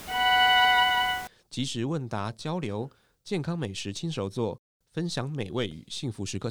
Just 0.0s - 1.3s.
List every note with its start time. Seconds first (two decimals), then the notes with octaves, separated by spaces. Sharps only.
0.13 F#5 B5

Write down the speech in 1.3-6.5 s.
即时问答交流，健康美食亲手做，分享美味与幸福时刻。